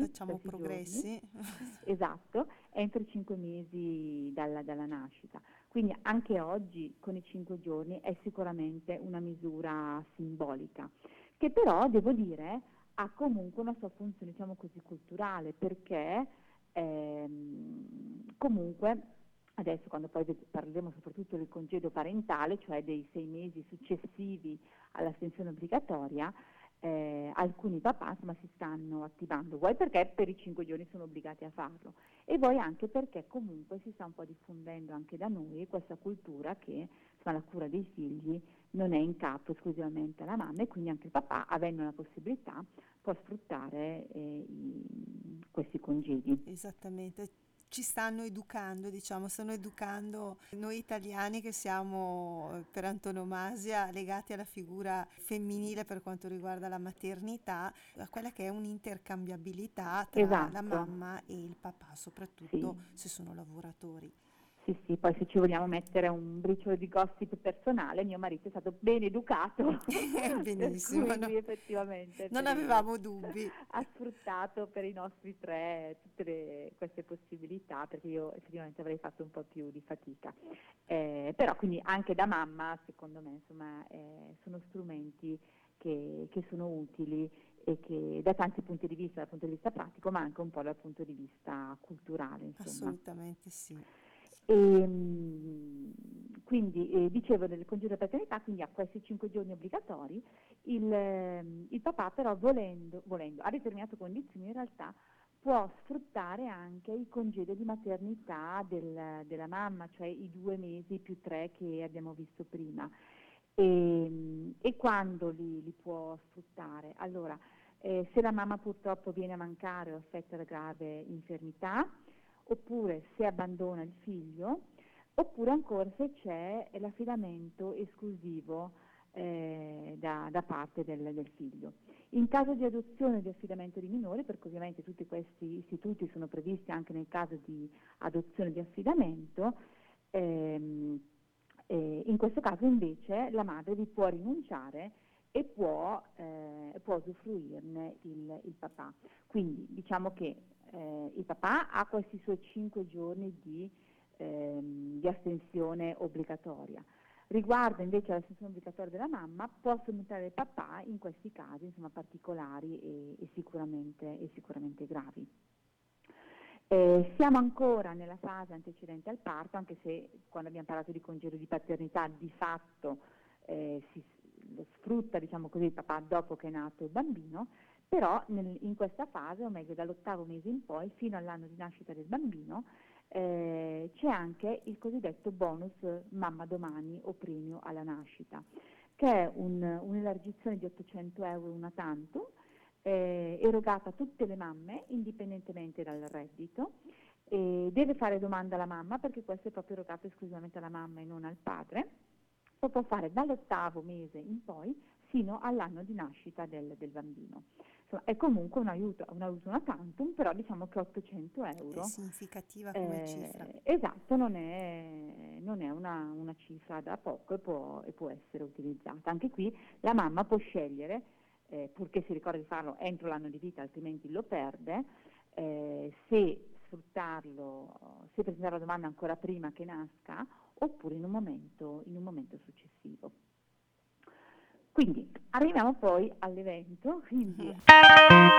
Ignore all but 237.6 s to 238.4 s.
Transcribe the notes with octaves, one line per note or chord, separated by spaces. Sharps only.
D#4 A#5
G5
D#4
D#5
F3 C5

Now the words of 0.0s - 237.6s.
Facciamo progressi. esatto, entro i 5 mesi dalla, dalla, nascita. Quindi anche oggi con i 5 giorni è sicuramente una misura simbolica, che però devo dire ha comunque una sua funzione diciamo così culturale perché ehm, comunque adesso quando poi parleremo soprattutto del congedo parentale, cioè dei sei mesi successivi all'astensione obbligatoria, eh, alcuni papà insomma, si stanno attivando, vuoi perché? Per i cinque giorni sono obbligati a farlo. E vuoi anche perché comunque si sta un po' diffondendo anche da noi questa cultura che insomma, la cura dei figli non è in capo esclusivamente alla mamma e quindi anche il papà, avendo la possibilità, può sfruttare eh, i, questi congedi. Esattamente, ci stanno educando, diciamo, stanno educando noi italiani che siamo eh, per antonomasia legati alla figura femminile per quanto riguarda la maternità, a quella che è un'intercambiabilità tra esatto. la mamma e il papà, soprattutto sì. se sono lavoratori. Sì, sì, poi se ci vogliamo mettere un briciolo di gossip personale, mio marito è stato ben educato. Benissimo. Quindi no, effettivamente. Non avevamo dubbi. Ha sfruttato per i nostri tre tutte le, queste possibilità, perché io effettivamente avrei fatto un po' più di fatica. Eh, però quindi anche da mamma, secondo me, insomma, eh, sono strumenti che, che sono utili e che da tanti punti di vista, dal punto di vista pratico, ma anche un po' dal punto di vista culturale. Insomma. Assolutamente sì. E, ehm, quindi eh, dicevo del congedo di paternità, quindi a questi 5 giorni obbligatori, il, eh, il papà però volendo, volendo, a determinate condizioni in realtà può sfruttare anche il congedo di maternità del, della mamma, cioè i due mesi più tre che abbiamo visto prima. E, e quando li, li, può sfruttare? Allora, eh, se la mamma purtroppo viene a mancare o affetta da grave infermità, oppure se abbandona il figlio, oppure ancora se c'è l'affidamento esclusivo eh, da, da, parte del, del, figlio. In caso di adozione o di affidamento di minore, perché ovviamente tutti questi istituti sono previsti anche nel caso di adozione di affidamento, ehm, eh, in questo caso invece la madre vi può rinunciare e può, eh, può usufruirne il, il, papà. Quindi diciamo che eh, il papà ha questi suoi cinque giorni di, ehm, di astensione obbligatoria. Riguardo invece l'astensione obbligatoria della mamma, possono entrare il papà in questi casi insomma, particolari e, e, sicuramente, e sicuramente gravi. Eh, siamo ancora nella fase antecedente al parto, anche se quando abbiamo parlato di congedo di paternità di fatto eh, si sfrutta diciamo così, il papà dopo che è nato il bambino, però nel, in questa fase, o meglio dall'ottavo mese in poi, fino all'anno di nascita del bambino, eh, c'è anche il cosiddetto bonus mamma domani o premio alla nascita, che è un, un'elargizione di 800 euro una tanto, eh, erogata a tutte le mamme indipendentemente dal reddito. E deve fare domanda alla mamma perché questo è proprio erogato esclusivamente alla mamma e non al padre. Lo può fare dall'ottavo mese in poi fino all'anno di nascita del, del bambino. Insomma, è comunque un aiuto, un aiuto una tantum, però diciamo che 800 euro... È significativa come eh, cifra. Esatto, non è, non è una, una, cifra da poco e può, e può essere utilizzata. Anche qui la mamma può scegliere eh, purché si ricordi di farlo entro l'anno di vita, altrimenti lo perde, eh, se sfruttarlo, se presentare la domanda ancora prima che nasca oppure in un momento, in un momento successivo. Quindi arriviamo poi all'evento, quindi mm-hmm.